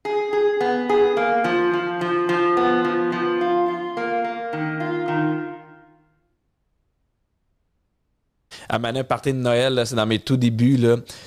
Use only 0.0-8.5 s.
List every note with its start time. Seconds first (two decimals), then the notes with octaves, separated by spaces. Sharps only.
0.05 G#4
0.33 G#4
0.61 B3
0.89 G#4
1.17 A#3
1.44 F3
1.73 F3
2.01 F3
2.29 F3
2.57 B3
2.85 F3
3.12 F3
3.41 F4
3.68 F4
3.97 A#3
4.24 A#3
4.53 D#3
4.80 F4
5.08 D#3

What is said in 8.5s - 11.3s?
à Manin Party de Noël, là, c'est dans mes tout débuts, là.